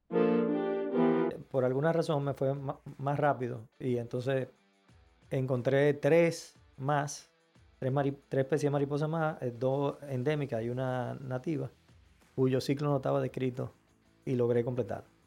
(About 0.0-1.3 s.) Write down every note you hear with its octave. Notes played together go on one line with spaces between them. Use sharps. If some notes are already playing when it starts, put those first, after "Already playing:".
F3 A#3 D4 G#4 A4
D4 G4
E3 F3 B3 G4 A#4